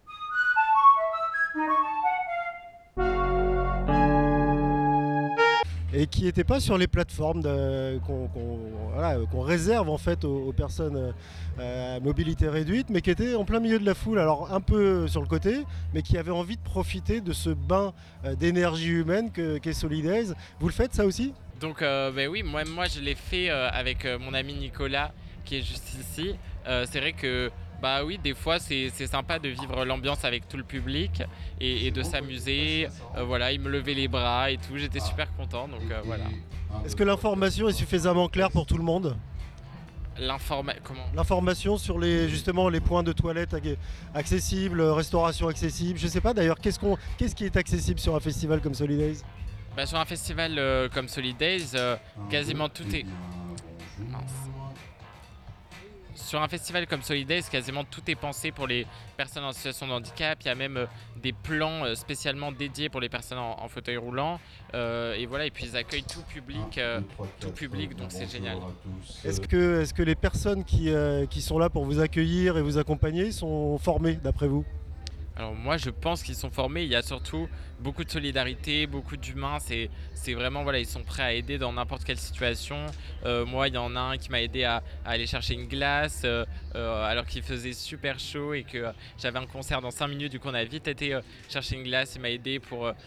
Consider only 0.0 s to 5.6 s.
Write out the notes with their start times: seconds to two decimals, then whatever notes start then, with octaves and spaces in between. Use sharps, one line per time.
0.07 D#6
0.32 F#6
0.55 A5
0.73 C#6
0.96 E5
1.10 E6
1.32 G#6
1.54 D#4
1.68 C#6
1.81 A5
2.02 F#5
2.26 F5
2.97 F#1 F#4 F5
3.88 D3 G#5
5.38 A#4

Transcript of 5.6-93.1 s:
et qui n'étaient pas sur les plateformes qu'on voilà, réserve en fait aux, aux personnes euh, à mobilité réduite, mais qui étaient en plein milieu de la foule, alors un peu sur le côté, mais qui avaient envie de profiter de ce bain euh, d'énergie humaine que- qu'est Solidays. Vous le faites ça aussi? Donc euh, ben oui, moi, moi je l'ai fait euh, avec euh, mon ami Nicolas qui est juste ici. Euh, c'est vrai que bah oui, des fois c'est c'est sympa de vivre l'ambiance avec tout le public et, et de s'amuser. Euh, voilà, il me levait les bras et tout, j'étais super content. Donc euh, voilà. Est-ce que l'information est suffisamment claire pour tout le monde? L'informa comment? L'information sur les justement les points de toilette ac- accessibles, restauration accessible, je sais pas d'ailleurs qu'est-ce qu'on qu'est-ce qui est accessible sur un festival comme Solidays? Bah, Sur un festival euh, comme Solidays, euh, quasiment tout est. Mince. Sur un festival comme Solidays, quasiment tout est pensé pour les personnes en situation de handicap. Il y a même euh, des plans euh, spécialement dédiés pour les personnes en, en fauteuil roulant. Euh, et voilà, et puis ils accueillent tout public, euh, tout public, donc c'est génial. Est-ce que, est que les personnes qui, euh, qui sont là pour vous accueillir et vous accompagner sont formées d'après vous? Alors moi je pense qu'ils sont formés, il y a surtout beaucoup de solidarité, beaucoup d'humains, c'est, vraiment voilà, ils sont prêts à aider dans n'importe quelle situation. Euh, moi il y en a un qui m'a aidé à, aller chercher une glace euh, euh, alors qu'il faisait super chaud et que j'avais un concert dans 5 minutes, du coup on a vite été chercher une glace, il m'a aidé pour